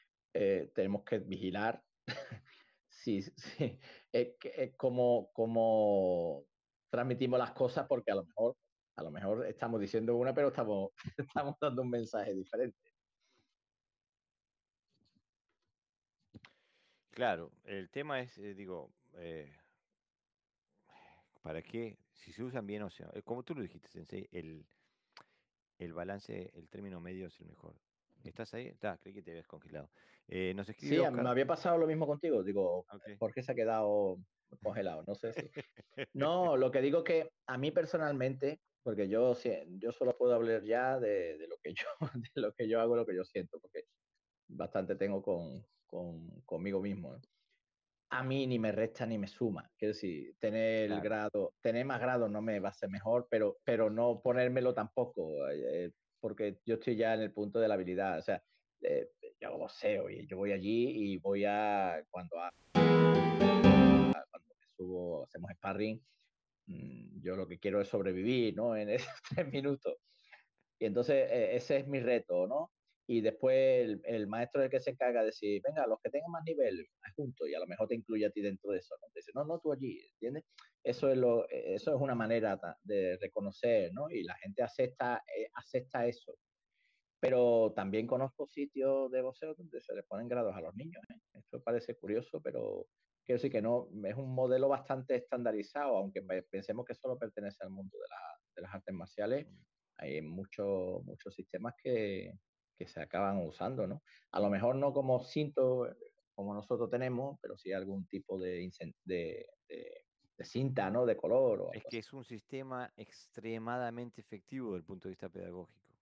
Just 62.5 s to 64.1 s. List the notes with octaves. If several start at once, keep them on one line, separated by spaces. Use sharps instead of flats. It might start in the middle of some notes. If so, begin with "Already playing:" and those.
E3 G#3 A#3 B3
G4
G3 A#3 G#4 A4
D2 D3 G3 C4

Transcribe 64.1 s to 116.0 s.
cuando me subo, hacemos sparring, mm, yo lo que quiero es sobrevivir, ¿no? En esos tres minutos. Y entonces eh, ese es mi reto, ¿no? y después el, maestro es el que se encarga de decir, venga, los que tengan más nivel, juntos, y a lo mejor te incluye a ti dentro de eso, ¿no? Dice, no, no, tú allí, ¿entiendes? Eso es, lo, eso es una manera de reconocer, ¿no? Y la gente acepta, eh, acepta eso. Pero también conozco sitios de boxeo donde se les ponen grados a los niños, ¿eh? Esto parece curioso, pero quiero decir que no, es un modelo bastante estandarizado, aunque pensemos que solo pertenece al mundo de, de las artes marciales. Hay muchos, muchos sistemas que, que se acaban usando, ¿no? A lo mejor no como cinto como nosotros tenemos, pero sí algún tipo de, de, cinta, ¿no? De color. es que es un sistema extremadamente efectivo desde el punto de vista pedagógico.